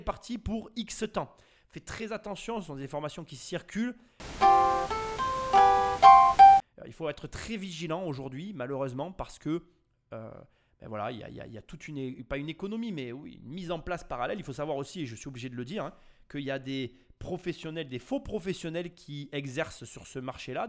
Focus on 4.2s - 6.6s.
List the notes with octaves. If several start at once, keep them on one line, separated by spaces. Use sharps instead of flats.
F4 G4 C5
A4
C5
G4 B4 G#5
F5 G5 C6 C#6
G5